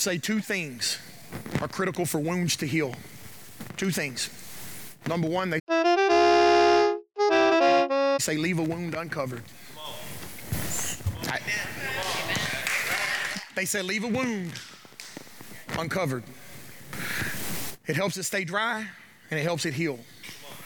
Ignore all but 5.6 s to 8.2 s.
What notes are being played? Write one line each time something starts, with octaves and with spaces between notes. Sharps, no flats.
E4
F4
G4
F4 G#4
G#4
E4 G4
E4
C#4 F4
C#4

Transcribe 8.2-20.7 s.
say leave a wound uncovered. I, they say leave a wound uncovered. It helps it stay dry and it helps it heal.